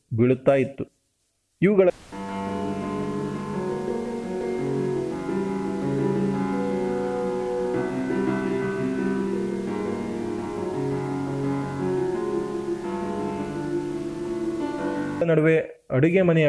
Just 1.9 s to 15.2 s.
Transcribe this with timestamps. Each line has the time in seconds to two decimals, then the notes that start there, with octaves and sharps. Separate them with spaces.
2.12 G2
2.29 G2
2.47 G#3
2.64 D3
2.82 G#3
2.99 G#3
3.18 D3
3.34 G#3
3.53 F#3
3.69 A#3
3.88 A#3
4.06 A#3
4.23 F#3
4.41 A#3
4.58 C#3
4.76 F#3
4.93 E3
5.11 F#2
5.29 G3
5.46 F#2
5.64 E3
5.82 C#3
5.98 G3
6.16 G3
6.34 F#2
6.51 B3
6.69 F#3
6.87 B3
7.04 B3
7.21 F#3
7.40 B3
7.57 F#3
7.74 C2
7.92 C3
8.10 G3
8.27 C2
8.45 G3
8.62 C2
8.79 C3
8.98 G3
9.15 F3
9.33 A#3
9.50 A#3
9.67 G#2
9.85 A#3
10.03 F3
10.21 G#2
10.38 G#2
10.56 F#3
10.74 C#3
10.91 F#2
11.09 F#2
11.27 C#3
11.43 F#2
11.61 F#2
11.79 F#3
11.97 F3
12.14 G#3
12.31 F3
12.49 F3
12.66 F3
12.84 G2
13.02 G#3
13.19 D3
13.37 D4
13.55 F3
13.72 F3
13.89 A2
14.08 F3
14.25 A2
14.43 A2
14.60 D4
14.78 G1
14.96 D3